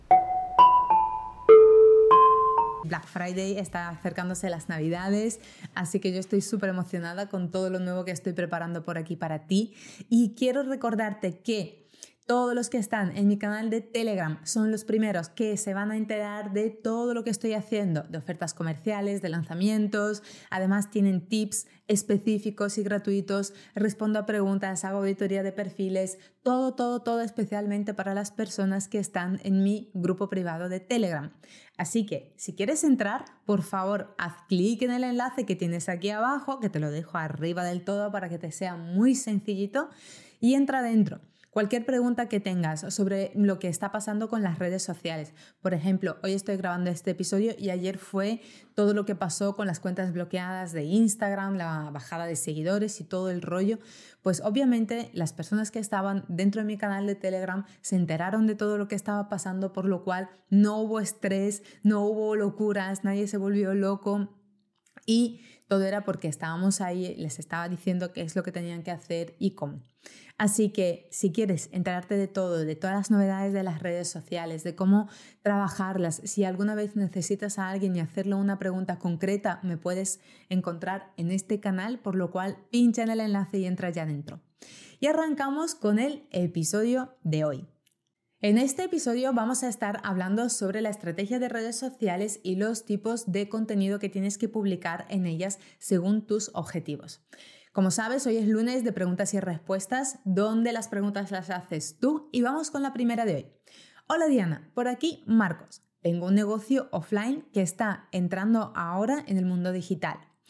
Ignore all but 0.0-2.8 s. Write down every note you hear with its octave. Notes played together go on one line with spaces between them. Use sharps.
F#5
B5
A5
A4
C6
A#5